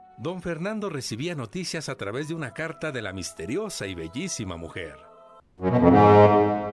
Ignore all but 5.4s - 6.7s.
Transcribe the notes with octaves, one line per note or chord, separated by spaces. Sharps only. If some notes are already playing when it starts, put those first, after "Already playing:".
F#2
B2
F2
G#2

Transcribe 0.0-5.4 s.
don Fernando recibía noticias a través de una carta de la misteriosa y bellísima mujer.